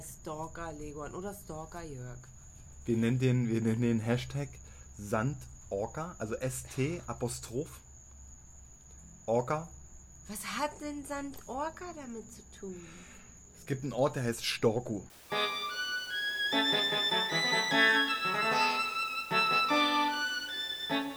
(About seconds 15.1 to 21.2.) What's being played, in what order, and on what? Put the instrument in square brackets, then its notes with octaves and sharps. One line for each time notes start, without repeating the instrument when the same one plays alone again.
[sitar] G#3 B3 [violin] D6
[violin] F#6
G#6
[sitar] A3 C#4 [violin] A6
[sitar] G#3 B3
[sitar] G#3 B3 [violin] A6
[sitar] F#3 A3
[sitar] E3 G#3 [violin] B6
[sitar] B3
F#3 A3
[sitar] A3 C#4 [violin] G#6
[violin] E6
[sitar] F#3
G#3
A3
G#3 B3
[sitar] F#3 A3 [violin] E6
[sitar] G#3 B3
[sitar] B3 D4 [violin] D6
[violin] F#6
A6
[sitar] A3 C#4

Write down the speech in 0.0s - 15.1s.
Stalker Legon oder Stalker Jörg. Wir nennen den, wir nennen den Hashtag Sandorca, also ST Apostroph. Orca. Was hat denn St. Orca damit zu tun? Es gibt einen Ort, der heißt Storko.